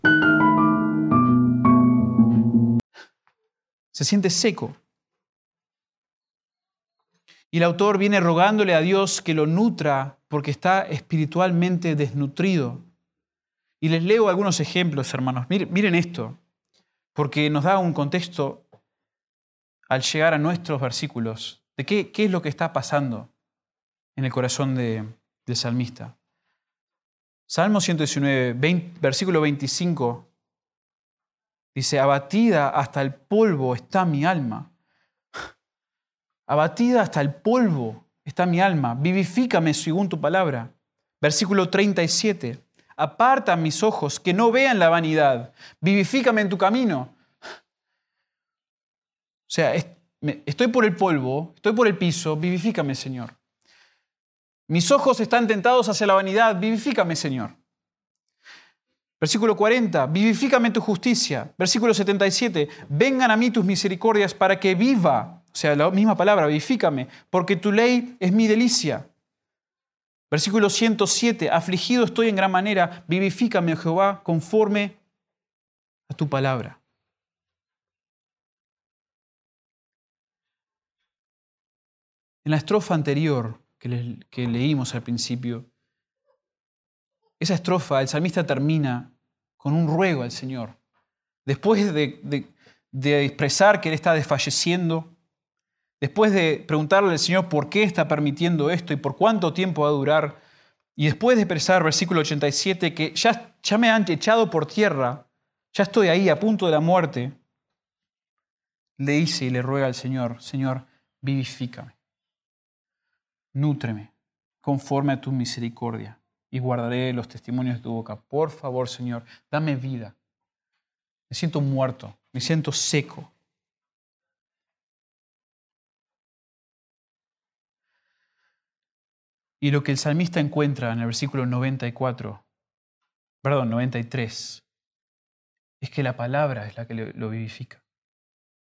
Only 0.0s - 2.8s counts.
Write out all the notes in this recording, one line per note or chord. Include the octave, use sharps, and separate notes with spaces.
D#3 F#6
D#3 F6
D#3 B5
D#3 D6
D#3
D#3
B2 D6
B2
B2
B2 C#6
B2
B2
A#2
A#2
A#2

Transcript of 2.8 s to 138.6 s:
Se siente seco. Y el autor viene rogándole a Dios que lo nutra porque está espiritualmente desnutrido. Y les leo algunos ejemplos, hermanos. Miren, esto, porque nos da un contexto al llegar a nuestros versículos de qué, es lo que está pasando en el corazón de, del salmista. Salmo 119, versículo 25, Dice, abatida hasta el polvo está mi alma. Abatida hasta el polvo está mi alma. Vivifícame según tu palabra. Versículo 37. Aparta mis ojos, que no vean la vanidad. Vivifícame en tu camino. O sea, estoy por el polvo, estoy por el piso, vivifícame, Señor. Mis ojos están tentados hacia la vanidad, vivifícame, Señor. Versículo 40, vivifícame tu justicia. Versículo 77, vengan a mí tus misericordias para que viva. O sea, la misma palabra, vivifícame, porque tu ley es mi delicia. Versículo 107, afligido estoy en gran manera, vivifícame, oh Jehová, conforme a tu palabra. En la estrofa anterior que, que leímos al principio, esa estrofa, el salmista termina con un ruego al Señor. Después de, expresar que Él está desfalleciendo, después de preguntarle al Señor por qué está permitiendo esto y por cuánto tiempo va a durar, y después de expresar, versículo 87, que ya, me han echado por tierra, ya estoy ahí a punto de la muerte, le dice y le ruega al Señor, Señor, vivifícame, nútreme conforme a tu misericordia y guardaré los testimonios de tu boca. Por favor, Señor, dame vida. Me siento muerto, me siento seco. Y lo que el salmista encuentra en el versículo 94, perdón, 93, es que la palabra es la que lo vivifica.